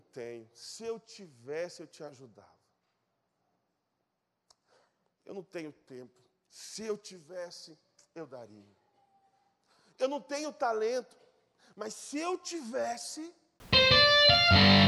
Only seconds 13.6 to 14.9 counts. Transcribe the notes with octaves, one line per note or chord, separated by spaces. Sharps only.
C5
D5
F5
G2 D3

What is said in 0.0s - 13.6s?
tenho. Se eu tivesse, eu te ajudava. Eu não tenho tempo. Se eu tivesse, eu daria. Eu não tenho talento, mas se eu tivesse,